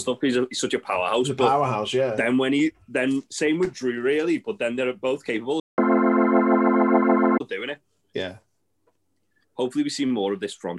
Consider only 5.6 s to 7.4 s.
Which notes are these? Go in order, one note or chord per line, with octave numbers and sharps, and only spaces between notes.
A3 C4 F4